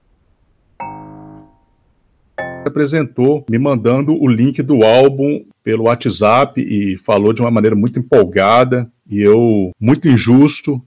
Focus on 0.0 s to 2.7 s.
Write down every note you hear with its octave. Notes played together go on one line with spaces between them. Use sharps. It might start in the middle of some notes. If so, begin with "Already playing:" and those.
G#1 G#2 D#3 G5 A#5
F2 C3 F3 C4 D#5 G5